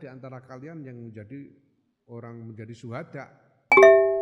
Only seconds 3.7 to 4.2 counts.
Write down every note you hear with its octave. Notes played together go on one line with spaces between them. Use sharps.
G#5
G4
E5